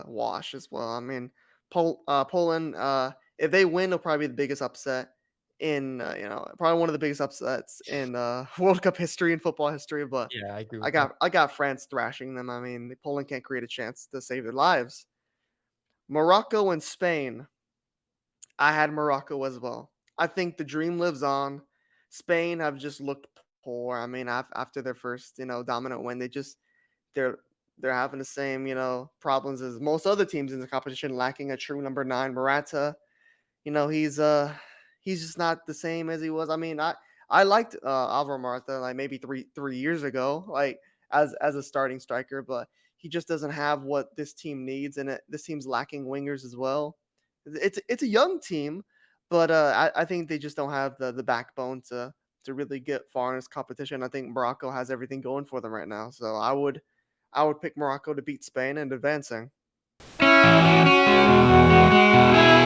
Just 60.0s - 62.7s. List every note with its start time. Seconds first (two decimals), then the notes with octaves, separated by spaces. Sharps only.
60.22 C#4 E4
60.43 E3
60.65 C#4 F#4
60.86 C#4
61.07 G#3
61.28 B2
61.49 E2
61.70 G#3
61.92 G#3
62.13 B2
62.34 E4 G#4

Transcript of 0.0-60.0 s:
wash as well. I mean, Pol- uh, Poland uh, if they win, it'll probably be the biggest upset in uh, you know probably one of the biggest upsets in uh, World Cup history and football history. But Yeah, I agree. I got I got France thrashing them. I mean, Poland can't create a chance to save their lives. Morocco and Spain. I had Morocco as well. I think the dream lives on. Spain have just looked poor. I mean, af- after their first, you know, dominant win, they just they're they're having the same, you know, problems as most other teams in the competition, lacking a true number nine. Morata, you know, he's uh he's just not the same as he was. I mean, I I liked uh, Alvaro Morata like maybe three three years ago, like as as a starting striker, but he just doesn't have what this team needs, and it, this team's lacking wingers as well. It's it's a young team, but uh, I, I think they just don't have the the backbone to to really get far in this competition. I think Morocco has everything going for them right now, so I would I would pick Morocco to beat Spain and advancing.